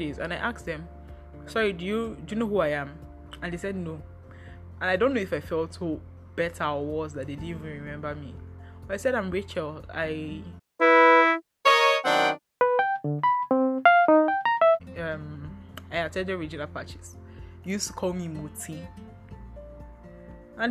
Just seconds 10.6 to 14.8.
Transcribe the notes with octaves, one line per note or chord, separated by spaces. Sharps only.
E4 B4
A#4 C#5 D#5
F#2 D#3 C4 D4 F#5 G5
B4
G5
D3
B5
C4
F5
D#4
G5
A#5
E5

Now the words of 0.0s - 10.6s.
days, and I asked them, sorry, do you do you know who I am? And they said no. And I don't know if I felt so better or worse that they didn't even remember me. But I said I'm Rachel. I